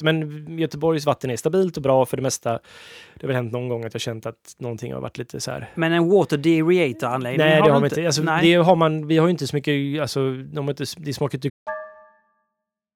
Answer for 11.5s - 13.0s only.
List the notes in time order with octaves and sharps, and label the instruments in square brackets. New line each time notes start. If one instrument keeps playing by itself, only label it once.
[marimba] D#5 A5 D6 G#6 A6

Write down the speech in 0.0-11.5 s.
Men Göteborgs vatten är stabilt och bra för det mesta. Det har väl hänt någon gång att jag känt att någonting har varit lite så här Men en water dereator anläggning Nej, har det har man inte. Alltså, Nej. det har man, vi har ju inte så mycket, alltså, de inte, det smakar inte